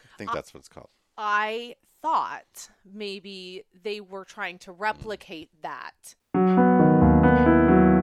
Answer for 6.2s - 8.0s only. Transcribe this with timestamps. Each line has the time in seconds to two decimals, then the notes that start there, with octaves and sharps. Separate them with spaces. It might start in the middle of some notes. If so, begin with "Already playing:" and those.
6.34 F#3
6.57 B3
6.79 D#3
7.01 D#2
7.23 B3
7.46 E4
7.68 F#3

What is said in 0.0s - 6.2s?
I think that's what it's called. I thought maybe they were trying to replicate that.